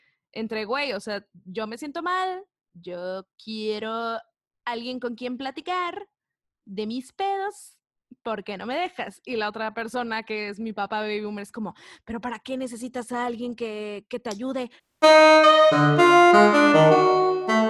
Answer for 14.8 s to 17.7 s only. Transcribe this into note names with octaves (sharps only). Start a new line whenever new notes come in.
D#4
D#5
D3
F4
G#3
D4
D#3
F#4
A3